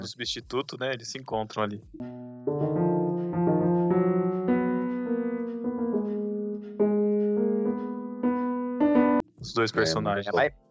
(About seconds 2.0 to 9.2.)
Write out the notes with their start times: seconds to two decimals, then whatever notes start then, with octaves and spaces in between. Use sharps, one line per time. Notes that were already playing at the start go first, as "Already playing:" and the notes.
Already playing: B2
2.47 D3
2.61 D#3
2.76 F3
3.33 F3
3.47 D#3
3.60 F3
3.90 F#3
4.48 B3
5.06 A#3
5.64 B3
5.78 A#3
5.93 G#3
6.80 G#3
7.37 A#3
7.65 B3
8.23 B3
8.80 D4
8.95 B3